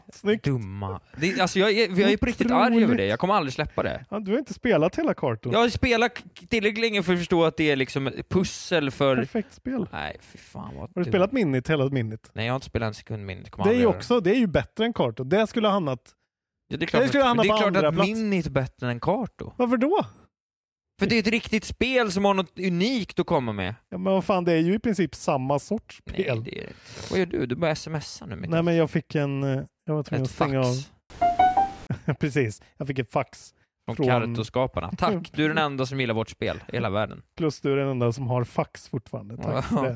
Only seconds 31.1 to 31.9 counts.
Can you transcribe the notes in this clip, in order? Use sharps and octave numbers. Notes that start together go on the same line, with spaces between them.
F5
F#5
G5